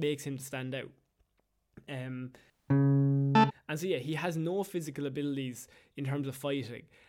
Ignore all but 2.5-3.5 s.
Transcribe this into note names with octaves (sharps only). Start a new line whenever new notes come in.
C#3
A3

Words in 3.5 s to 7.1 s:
and so yeah, he has no physical abilities in terms of fighting.